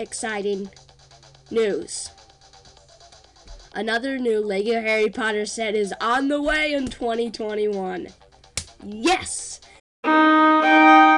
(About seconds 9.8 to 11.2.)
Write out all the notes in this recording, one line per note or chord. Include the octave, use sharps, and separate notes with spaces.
D#4
D#4 G5